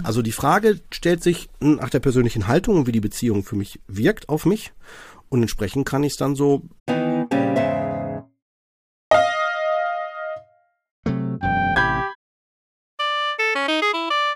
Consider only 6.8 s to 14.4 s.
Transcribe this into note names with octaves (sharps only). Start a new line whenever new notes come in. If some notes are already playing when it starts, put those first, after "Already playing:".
D#3 E3 B3 D#4
A#2 C#3 G3 C4 C#4
E2 G#2 C#3 C5 E5
D#5 F5
C3 F#3 A3
E1 F#2 G5
A1 C3 G4 B5 G6 G#6
D5
A4
C#4
D#4
G#4
E4
D5